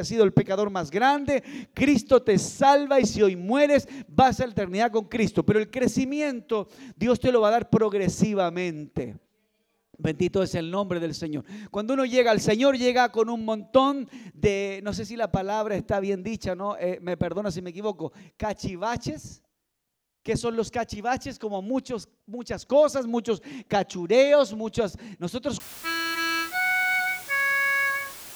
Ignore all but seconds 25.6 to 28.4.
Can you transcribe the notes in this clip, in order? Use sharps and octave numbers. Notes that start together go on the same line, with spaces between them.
E4
E4
F#5
C#5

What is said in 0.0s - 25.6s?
sido el pecador más grande, Cristo te salva y si hoy mueres, vas a la eternidad con Cristo. Pero el crecimiento Dios te lo va a dar progresivamente. Bendito es el nombre del Señor. Cuando uno llega al Señor, llega con un montón de, no sé si la palabra está bien dicha, ¿no? Eh, me perdona si me equivoco, cachivaches. ¿Qué son los cachivaches? Como muchos, muchas cosas, muchos cachureos, muchos. Nosotros